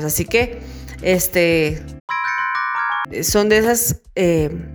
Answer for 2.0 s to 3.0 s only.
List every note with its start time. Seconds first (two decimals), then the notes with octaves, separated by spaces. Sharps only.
2.09 B5 C6 E6 G#6 A#6 D7
2.24 F#6 G6 A6 A#6 C#7
2.38 C6 F#6 A#6
2.55 D6 F#6 A#6
2.75 A#5 D6 F6 G#6
2.90 G#5 C#6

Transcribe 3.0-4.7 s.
son de esas...